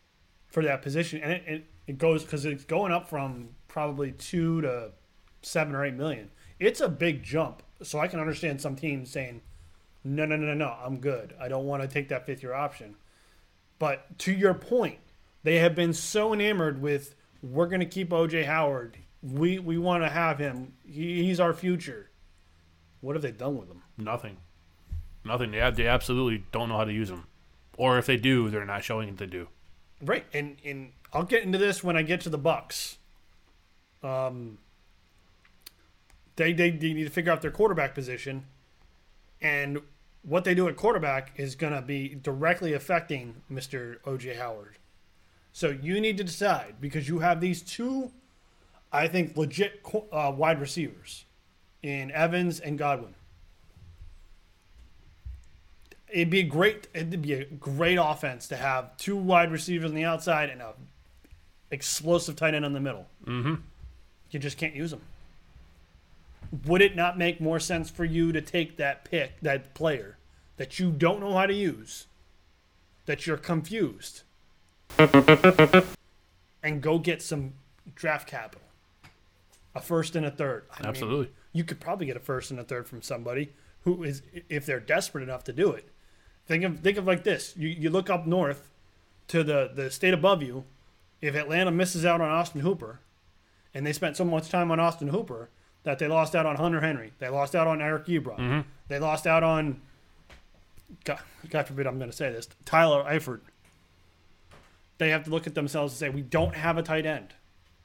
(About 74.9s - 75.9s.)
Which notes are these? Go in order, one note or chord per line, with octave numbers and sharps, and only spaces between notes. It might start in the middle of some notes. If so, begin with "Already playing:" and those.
D#3
C#3
D#3
F#3
D#3
F#3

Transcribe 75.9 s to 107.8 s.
and go get some draft capital, a first and a third? I mean, Absolutely. you could probably get a first and a third from somebody who is, if they're desperate enough to do it. Think of think of like this: you you look up north to the the state above you, if Atlanta misses out on Austin Hooper, and they spent so much time on Austin Hooper that they lost out on Hunter Henry, they lost out on Eric Ebron, mm-hmm. they lost out on, God, God forbid I'm going to say this, Tyler Eifert. They have to look at themselves and say, we don't have a tight end.